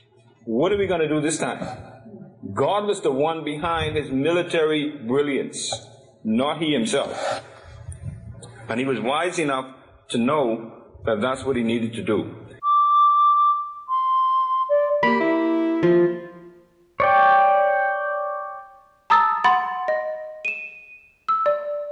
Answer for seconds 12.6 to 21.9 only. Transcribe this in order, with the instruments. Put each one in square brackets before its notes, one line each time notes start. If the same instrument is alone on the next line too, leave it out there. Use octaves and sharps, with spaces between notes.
[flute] D6
C6
D5
[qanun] A#3 G4 [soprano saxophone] B5
[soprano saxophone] E4
[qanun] F3 F4
[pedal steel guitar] C#5 D5 G5
[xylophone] A5 A#5 D#6 E6 A6
F#5 B5 C6 A6
D#5
D#7 E7
E6
D5